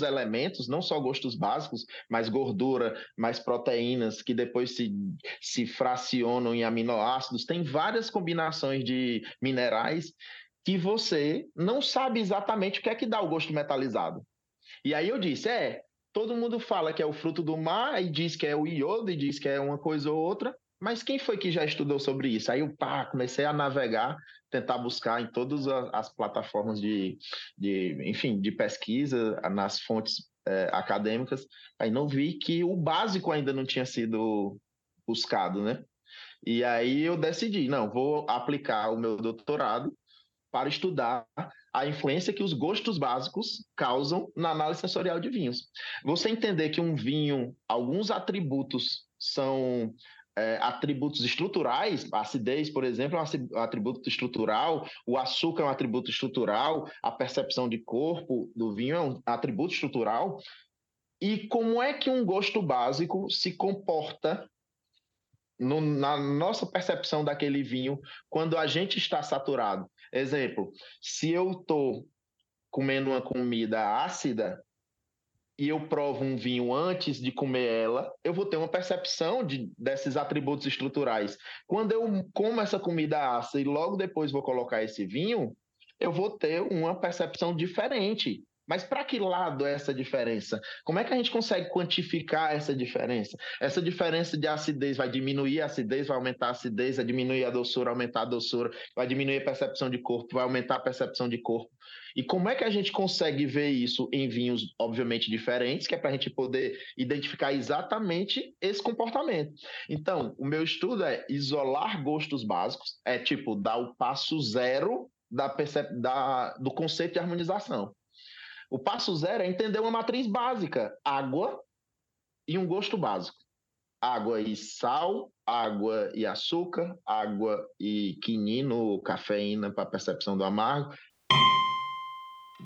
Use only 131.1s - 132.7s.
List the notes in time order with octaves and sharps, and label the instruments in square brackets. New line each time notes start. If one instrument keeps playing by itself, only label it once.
[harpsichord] C6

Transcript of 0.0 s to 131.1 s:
elementos, não só gostos básicos, mas gordura, mais proteínas, que depois se, se fracionam em aminoácidos, tem várias combinações de minerais que você não sabe exatamente o que é que dá o gosto metalizado. E aí eu disse, é, todo mundo fala que é o fruto do mar e diz que é o iodo e diz que é uma coisa ou outra, mas quem foi que já estudou sobre isso? Aí eu pá, comecei a navegar, tentar buscar em todas as plataformas de, de, enfim, de pesquisa, nas fontes é, acadêmicas, aí não vi que o básico ainda não tinha sido buscado, né? E aí eu decidi, não, vou aplicar o meu doutorado para estudar a influência que os gostos básicos causam na análise sensorial de vinhos. Você entender que um vinho, alguns atributos são é, atributos estruturais, a acidez, por exemplo, é um atributo estrutural, o açúcar é um atributo estrutural, a percepção de corpo do vinho é um atributo estrutural. E como é que um gosto básico se comporta no, na nossa percepção daquele vinho quando a gente está saturado? Exemplo, se eu estou comendo uma comida ácida, e eu provo um vinho antes de comer ela, eu vou ter uma percepção de, desses atributos estruturais. Quando eu como essa comida ácida e logo depois vou colocar esse vinho, eu vou ter uma percepção diferente. Mas para que lado é essa diferença? Como é que a gente consegue quantificar essa diferença? Essa diferença de acidez vai diminuir a acidez, vai aumentar a acidez, vai diminuir a doçura, aumentar a doçura, vai diminuir a percepção de corpo, vai aumentar a percepção de corpo. E como é que a gente consegue ver isso em vinhos, obviamente, diferentes, que é para a gente poder identificar exatamente esse comportamento? Então, o meu estudo é isolar gostos básicos, é tipo dar o passo zero da, da, do conceito de harmonização. O passo zero é entender uma matriz básica: água e um gosto básico. Água e sal, água e açúcar, água e quinino, cafeína para percepção do amargo,